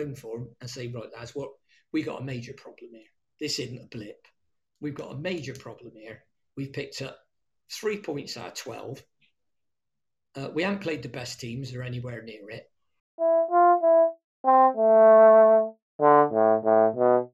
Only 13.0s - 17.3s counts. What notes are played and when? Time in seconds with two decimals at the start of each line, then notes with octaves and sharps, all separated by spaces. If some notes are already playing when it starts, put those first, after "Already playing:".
13.20 E4
13.51 F4
13.82 E4
14.45 C4
14.76 A3
16.01 D3
16.33 A2
16.65 A2
16.96 B2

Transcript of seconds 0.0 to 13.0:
own form, and say, right, that's what we got a major problem here. This isn't a blip. We've got a major problem here. We've picked up three points out of 12. Uh, we haven't played the best teams or anywhere near it.